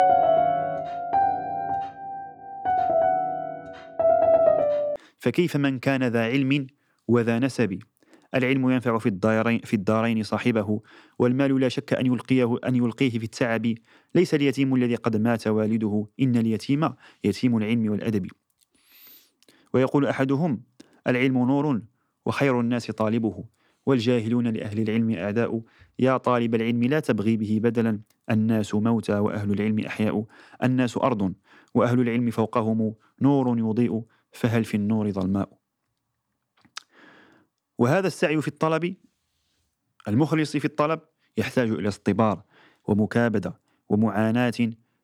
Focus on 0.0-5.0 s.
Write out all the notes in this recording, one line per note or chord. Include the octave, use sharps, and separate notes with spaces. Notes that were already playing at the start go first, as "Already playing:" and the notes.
Already playing: C#5 F#5
F5
E5
F5
G5
F#5
G5
F#5
F5
E5
F#5
E5
F5
E5
E5
D#5
D5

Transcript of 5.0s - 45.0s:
فكيف من كان ذا علم وذا نسب؟ العلم ينفع في الدارين, في الدارين صاحبه. والمال لا شك أن يلقيه أن يلقيه في التعب. ليس اليتيم الذي قد مات والده. إن اليتيم يتيم العلم والأدب. ويقول أحدهم العلم نور. وخير الناس طالبه والجاهلون لأهل العلم أعداء. يا طالب العلم لا تبغي به بدلا. الناس موتى وأهل العلم أحياء. الناس أرض وأهل العلم فوقهم نور يضيء. فهل في النور ظلماء؟ وهذا السعي في الطلب المخلص في الطلب يحتاج إلى اصطبار ومكابدة ومعاناة